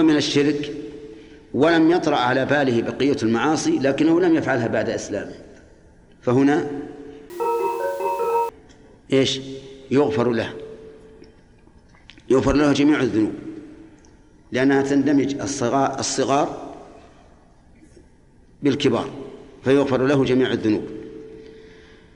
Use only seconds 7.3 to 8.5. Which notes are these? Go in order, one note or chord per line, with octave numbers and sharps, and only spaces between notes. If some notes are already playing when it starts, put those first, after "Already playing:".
Already playing: F4
A#4 A#5
F#4 A#5
B5
C#5
F#4 A#5
A#4
A#5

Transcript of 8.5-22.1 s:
إيش؟ يغفر له. يغفر له جميع الذنوب. لأنها تندمج الصغار, الصغار بالكبار فيغفر له جميع الذنوب.